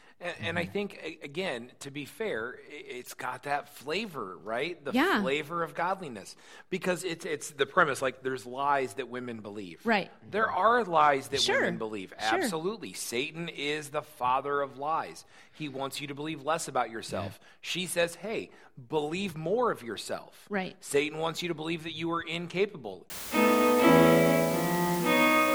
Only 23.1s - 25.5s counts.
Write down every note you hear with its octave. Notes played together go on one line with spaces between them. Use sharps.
A3 B3 D#4
E2 C#4 E4
F3
B3 D#4 C#5